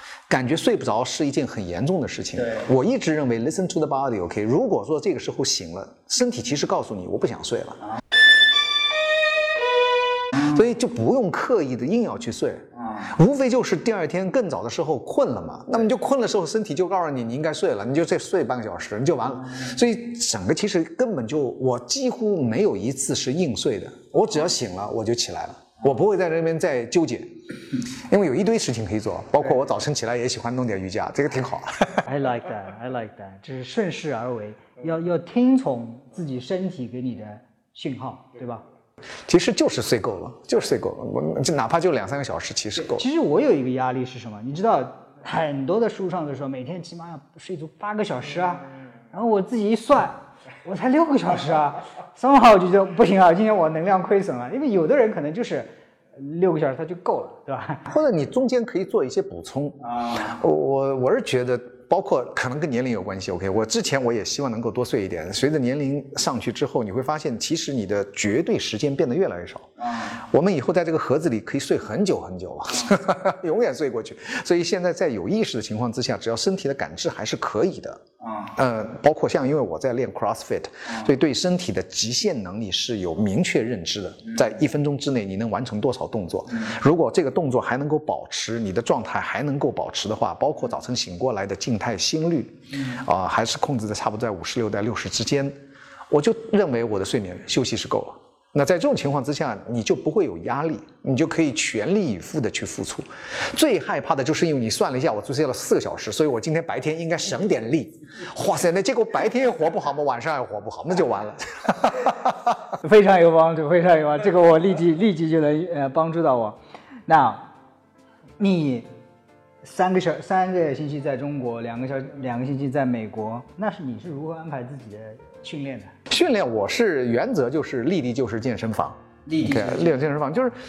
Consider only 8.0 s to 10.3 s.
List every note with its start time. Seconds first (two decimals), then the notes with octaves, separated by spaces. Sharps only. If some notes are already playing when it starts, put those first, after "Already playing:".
8.13 A6
8.53 D6
8.93 D#5
9.59 B4